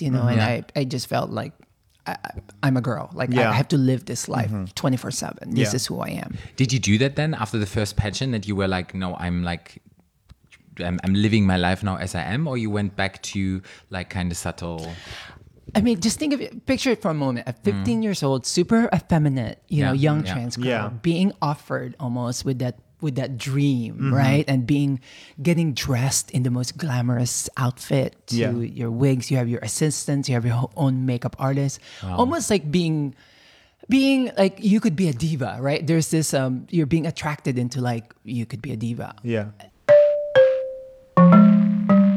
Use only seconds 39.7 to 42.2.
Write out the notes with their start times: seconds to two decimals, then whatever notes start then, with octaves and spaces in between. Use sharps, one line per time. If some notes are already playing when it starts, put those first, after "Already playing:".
39.89 D5
40.35 C5
41.17 F3
41.32 G#3
41.89 G3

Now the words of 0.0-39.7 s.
you know. And Yeah. I, I just felt like I, I'm a girl. Like Yeah. I have to live this life mm-hmm. 24 seven. This Yeah. is who I am. Did you do that then after the first pageant that you were like, no, I'm like, I'm, I'm living my life now as I am, or you went back to like kind of subtle? I mean, just think of it, picture it for a moment. At 15 mm. years old, super effeminate, you know, young yeah. trans girl, Yeah. being offered almost with that with that dream, right? And being getting dressed in the most glamorous outfit to Yeah. your wigs, you have your assistants, you have your own makeup artist. Almost like being being like you could be a diva, right? There's this um you're being attracted into like you could be a diva Yeah.